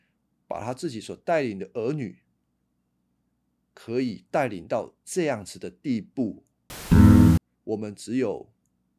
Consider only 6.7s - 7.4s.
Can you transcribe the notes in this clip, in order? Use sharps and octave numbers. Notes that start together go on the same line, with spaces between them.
E2 G#2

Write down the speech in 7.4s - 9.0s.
我们只有